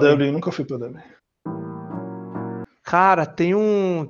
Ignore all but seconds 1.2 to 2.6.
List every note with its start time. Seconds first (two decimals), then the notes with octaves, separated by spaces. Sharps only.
1.45 A2 E3 G3 A#3
1.90 A#2 F#3 A#3 C#4 E4
2.34 A#2 F#3 A#3 C#4 E4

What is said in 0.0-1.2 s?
pra Dublin, nunca fui pra Dublin.